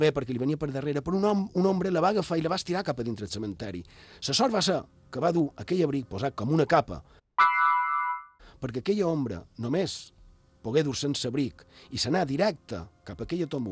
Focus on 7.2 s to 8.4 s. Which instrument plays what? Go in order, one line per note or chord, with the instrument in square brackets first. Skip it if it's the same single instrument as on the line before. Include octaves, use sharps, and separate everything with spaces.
[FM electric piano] B5 D6 E6 F#6 C7